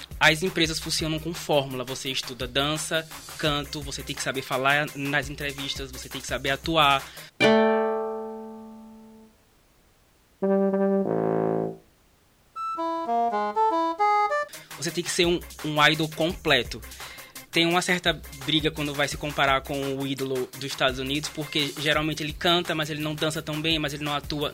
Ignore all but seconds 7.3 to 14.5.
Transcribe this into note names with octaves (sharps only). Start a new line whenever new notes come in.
A3 D5 G5
G3
G3
A1
E6
E4
A#3
G#3
A4
E4
G#4
D5